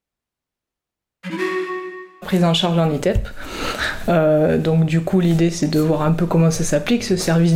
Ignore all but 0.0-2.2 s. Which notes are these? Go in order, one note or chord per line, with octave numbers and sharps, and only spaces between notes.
F#3
E4
F#4